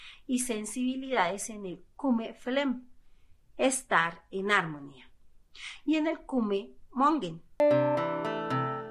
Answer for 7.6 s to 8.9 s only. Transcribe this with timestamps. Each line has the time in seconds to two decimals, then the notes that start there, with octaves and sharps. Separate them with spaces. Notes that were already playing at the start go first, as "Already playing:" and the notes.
Already playing: D4
7.71 C3
7.97 E3
8.25 A3
8.50 C3